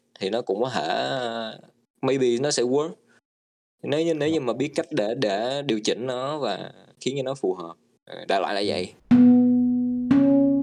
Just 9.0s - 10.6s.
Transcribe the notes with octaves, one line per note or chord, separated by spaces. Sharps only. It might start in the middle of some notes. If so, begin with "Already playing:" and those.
B3
C#4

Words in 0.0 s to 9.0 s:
thì nó cũng có thể maybe nó sẽ work. Nếu như nếu như mà biết cách để để điều chỉnh nó và khiến cho nó phù hợp. Ờ, đại loại là vậy.